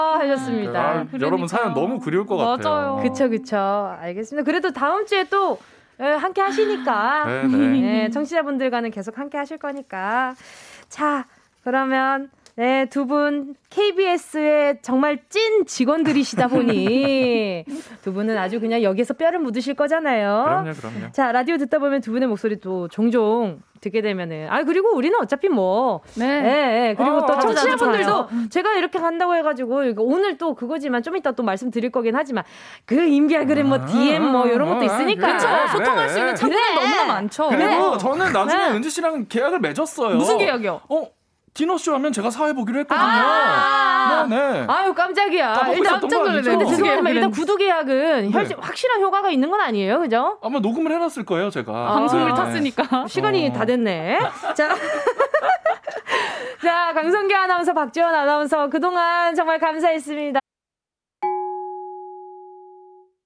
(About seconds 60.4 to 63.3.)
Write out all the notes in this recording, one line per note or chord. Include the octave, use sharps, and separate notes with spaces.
F#4 G#5